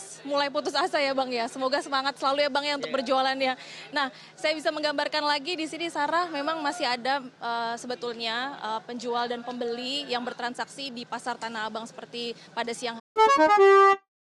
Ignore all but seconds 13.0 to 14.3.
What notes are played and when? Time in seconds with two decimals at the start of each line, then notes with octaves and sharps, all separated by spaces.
13.18 A4
13.28 C#5
13.38 D#4
13.48 G#4
13.58 G4